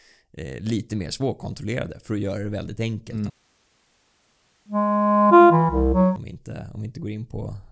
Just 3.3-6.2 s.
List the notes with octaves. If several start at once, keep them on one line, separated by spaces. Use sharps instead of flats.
G#3
F4
E3
C2
F#3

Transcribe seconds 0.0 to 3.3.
eh, lite mer svårkontrollerade för att göra det väldigt enkelt mm.